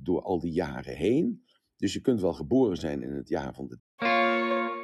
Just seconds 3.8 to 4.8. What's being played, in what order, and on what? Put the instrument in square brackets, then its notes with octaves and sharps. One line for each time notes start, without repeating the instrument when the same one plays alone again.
[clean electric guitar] A#3 F4 [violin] C#5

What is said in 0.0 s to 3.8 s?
door al die jaren heen. Dus je kunt wel geboren zijn in het jaar van de